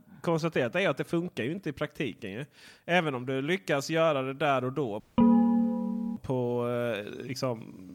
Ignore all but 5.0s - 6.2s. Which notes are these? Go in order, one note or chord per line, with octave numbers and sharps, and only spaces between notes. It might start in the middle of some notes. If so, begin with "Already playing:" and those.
G3 A#3